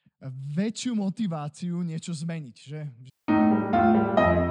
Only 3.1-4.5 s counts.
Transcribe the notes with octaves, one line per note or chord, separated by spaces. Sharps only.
A2 D#4
G3
A2 F4
G3
F2 D#5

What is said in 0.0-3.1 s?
väčšiu motiváciu niečo zmeniť že, v